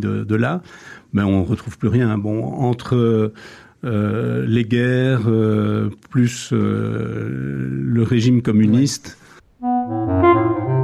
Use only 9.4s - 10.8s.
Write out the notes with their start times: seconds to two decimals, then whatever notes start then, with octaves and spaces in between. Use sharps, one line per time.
9.62 B3
9.87 A2
10.07 F#2
10.22 F4
10.34 A2
10.55 G#2
10.66 C3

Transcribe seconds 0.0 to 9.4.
de, de là. Mais on retrouve plus rien. Bon, entre euh, les guerres, euh, plus le régime communiste,